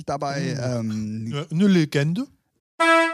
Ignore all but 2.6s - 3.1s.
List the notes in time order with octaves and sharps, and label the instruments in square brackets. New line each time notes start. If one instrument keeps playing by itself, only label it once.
[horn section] E4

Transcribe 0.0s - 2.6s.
dabei ähm, Ja, Eine Legende.